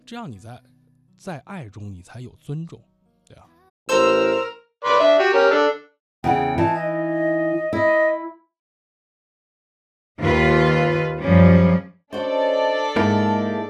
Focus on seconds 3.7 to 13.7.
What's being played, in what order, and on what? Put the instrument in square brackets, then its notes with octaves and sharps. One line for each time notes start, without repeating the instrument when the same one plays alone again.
[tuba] A1 [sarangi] A#4 [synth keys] C5 E6
[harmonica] B4 D5 C6
D4 E5
F#4 G4
C#4 G4 A#4
D4 A4
[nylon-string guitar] E2 C#3 F#5 [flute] G5
[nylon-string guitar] E3 D#4 [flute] A5
[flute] D#5
[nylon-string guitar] E4 [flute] D#5
[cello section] D#2 F4 B4
F#2 F3 G3 C#4
[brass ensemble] C#4 D#5 [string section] D4 A4 D5 [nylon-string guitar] F#4 C5
[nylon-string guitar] G#2 [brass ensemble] G#3 [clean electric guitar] A#3 D#4 E4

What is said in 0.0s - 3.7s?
这样你在在爱中你才有尊重，对啊？